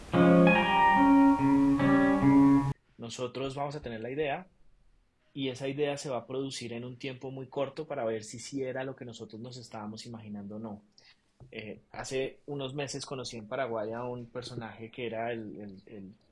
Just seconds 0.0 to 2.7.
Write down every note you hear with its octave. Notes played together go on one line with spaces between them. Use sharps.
F3 G#3 C#4
G#5
G3 G5 A#5
C#4
C#3
G3 C#4
C#3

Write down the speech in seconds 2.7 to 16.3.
nosotros vamos a tener la idea y esa idea se va a producir en un tiempo muy corto para ver si sí era lo que nosotros nos estábamos imaginando o no. Eh, hace unos meses conocí en Paraguay a un personaje que era el,